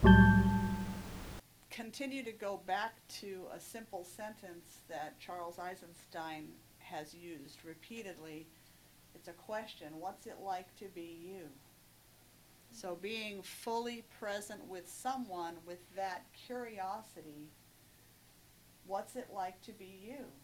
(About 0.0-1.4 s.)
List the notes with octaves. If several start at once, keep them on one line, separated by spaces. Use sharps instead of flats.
C2 A2 F#3 G3 A5 G6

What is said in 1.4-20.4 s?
continue to go back to a simple sentence that Charles Eisenstein has used repeatedly. It's a question, what's it like to be you? So being fully present with someone with that curiosity, what's it like to be you?